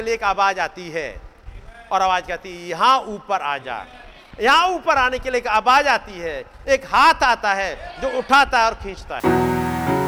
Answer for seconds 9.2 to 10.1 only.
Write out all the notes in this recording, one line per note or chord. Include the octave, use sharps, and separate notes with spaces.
E2 B2 F#3 F#4
C#3 F#3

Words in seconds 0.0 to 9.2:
लिए एक आवाज़ आती है और आवाज़ कहती है, यहाँ ऊपर आ जा। यहाँ ऊपर आने के लिए एक आवाज़ आती है। एक हाथ आता है जो उठाता है और खींचता